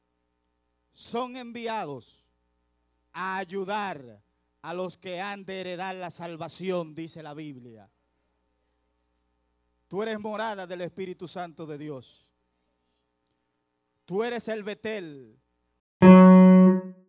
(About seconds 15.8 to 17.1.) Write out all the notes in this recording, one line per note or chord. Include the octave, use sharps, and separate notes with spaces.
F#3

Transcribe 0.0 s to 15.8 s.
son enviados a ayudar a los que han de heredar la salvación, dice la Biblia. Tú eres morada del Espíritu Santo de Dios. Tú eres el Betel